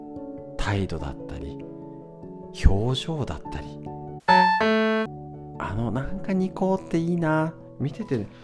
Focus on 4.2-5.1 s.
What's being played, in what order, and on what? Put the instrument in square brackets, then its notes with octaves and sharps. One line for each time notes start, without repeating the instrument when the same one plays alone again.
[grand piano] F#3 [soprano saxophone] A5
[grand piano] A3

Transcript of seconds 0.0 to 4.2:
態度だったり表情だったり